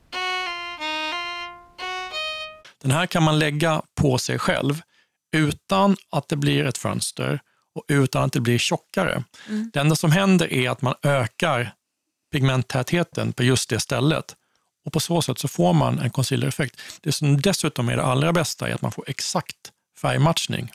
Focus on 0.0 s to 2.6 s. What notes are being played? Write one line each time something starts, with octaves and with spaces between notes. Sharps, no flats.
F#4
F4
D#4
F4
F#4
D#5